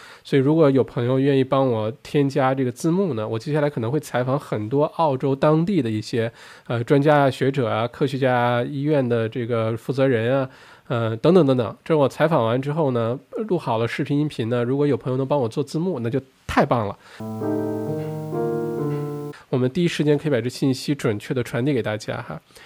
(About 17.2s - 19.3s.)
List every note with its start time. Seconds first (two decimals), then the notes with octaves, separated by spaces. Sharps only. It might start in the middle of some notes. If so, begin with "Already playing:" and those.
Already playing: A2
17.41 A3 D#4 G4
17.86 D#3
18.32 A#3 F4
18.78 D3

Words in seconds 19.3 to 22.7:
我们第一时间可以把这信息准确的传递给大家哈。